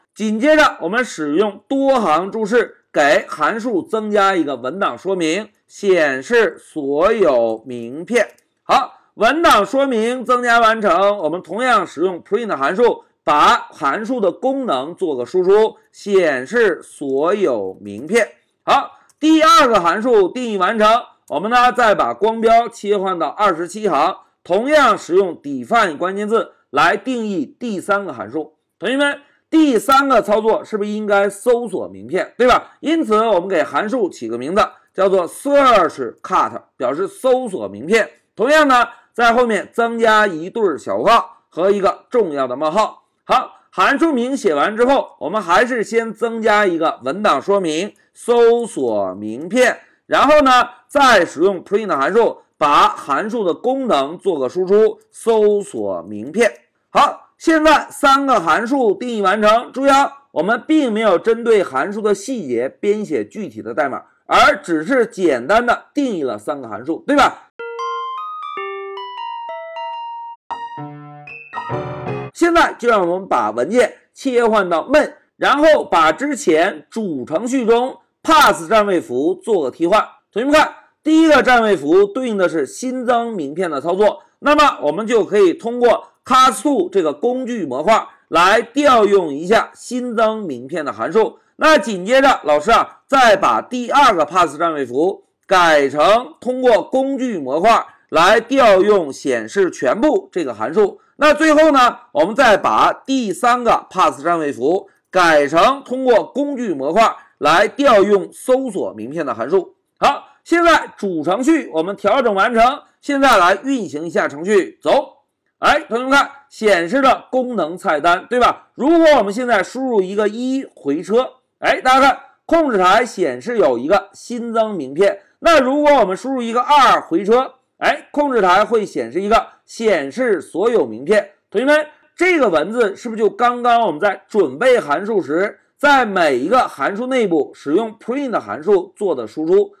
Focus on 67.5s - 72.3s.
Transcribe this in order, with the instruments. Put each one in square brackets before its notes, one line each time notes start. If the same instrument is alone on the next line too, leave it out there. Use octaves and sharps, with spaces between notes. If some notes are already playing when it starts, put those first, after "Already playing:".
[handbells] A#4
C6
D#6
D6
G4
B5
A#5
E5
A#5
A#5
[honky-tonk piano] A#5
D3
D#7 E7
A#5 B5 D#6 E6 A#6
F1 B2 D3 F#4 D5
C2 F3 C4 G#4 D#7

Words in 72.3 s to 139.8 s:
现在就让我们把文件切换到 main。然后把之前主程序中 pass 占位符做个替换。同学们看，第一个占位符对应的是新增名片的操作，那么我们就可以通过 cast 这个工具模块来调用一下新增名片的函数。那紧接着，老师啊，再把第二个 pass 占位符改成通过工具模块来调用显示全部这个函数。那最后呢，我们再把第三个 pass 占位符。改成通过工具模块来调用搜索名片的函数。好，现在主程序我们调整完成，现在来运行一下程序，走。哎，同学们看，显示的功能菜单，对吧？如果我们现在输入一个一回车，哎，大家看，控制台显示有一个新增名片。那如果我们输入一个二回车，哎，控制台会显示一个显示所有名片。同学们。这个文字是不是就刚刚我们在准备函数时，在每一个函数内部使用 print 函数做的输出？